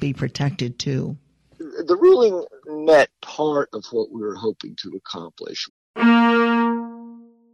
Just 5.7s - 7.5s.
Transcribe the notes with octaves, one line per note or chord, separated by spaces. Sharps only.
A#3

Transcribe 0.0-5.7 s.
be protected too. The ruling met part of what we were hoping to accomplish.